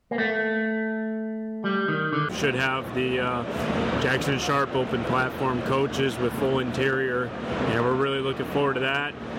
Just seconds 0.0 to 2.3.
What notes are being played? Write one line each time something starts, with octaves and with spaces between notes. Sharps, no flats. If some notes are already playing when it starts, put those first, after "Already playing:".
A#3
A3
G3
D#3
D3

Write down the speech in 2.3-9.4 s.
should have the uh, Jackson Sharp open platform coaches with full interior, and we're really looking forward to that.